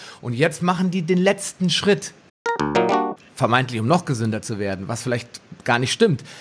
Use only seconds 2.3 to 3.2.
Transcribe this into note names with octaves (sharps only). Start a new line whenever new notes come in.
A#4 A#5
D2
A#2 F#3 A#3 D#4
G3 A#3 D4 F#4